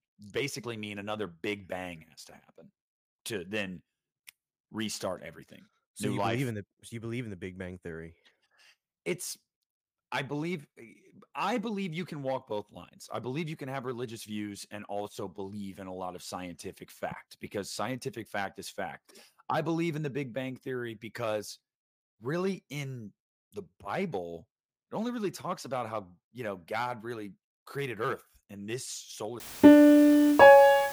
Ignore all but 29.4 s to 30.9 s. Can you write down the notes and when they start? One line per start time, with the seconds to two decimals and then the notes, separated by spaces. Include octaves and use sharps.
29.63 D4
30.39 C#5 G#5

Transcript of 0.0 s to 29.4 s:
basically mean another big bang has to happen to then restart everything. So New you life. believe in the so you believe in the Big Bang Theory? it's i believe i believe you can walk both lines. I believe you can have religious views and also believe in a lot of scientific fact because scientific fact is fact. I believe in the big bang theory because really in the bible it only really talks about how you know god really created Earth and this solar